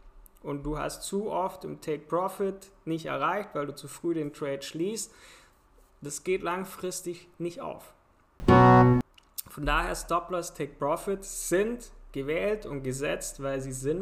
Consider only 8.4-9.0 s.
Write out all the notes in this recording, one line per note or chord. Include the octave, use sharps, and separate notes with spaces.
B2 F#3 B3 F#4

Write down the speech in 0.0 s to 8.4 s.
und du hast zu oft im Take-Profit nicht erreicht, weil du zu früh den Trade schließt, das geht langfristig nicht auf.